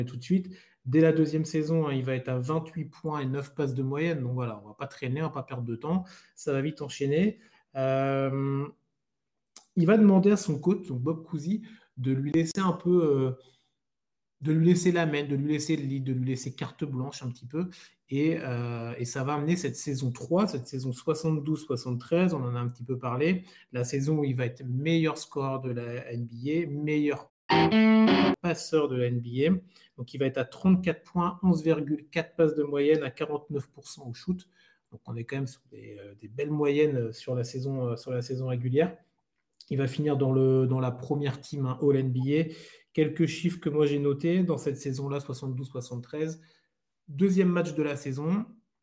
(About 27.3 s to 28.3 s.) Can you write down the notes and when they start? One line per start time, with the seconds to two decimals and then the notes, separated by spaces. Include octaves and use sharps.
27.50 E2 E3 G4 A#5
27.72 A3
28.07 F#3 G3 C#4 F4 F#4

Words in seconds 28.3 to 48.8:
passeur de la NBA. Donc il va être à 34 points, 11,4 passes de moyenne à 49% au shoot. Donc on est quand même sur des, euh, belles moyennes sur la saison, euh, sur la saison régulière. Il va finir dans, le, dans la première team hein, All NBA Quelques chiffres que moi j'ai notés dans cette saison-là, 72-73. Deuxième match de la saison,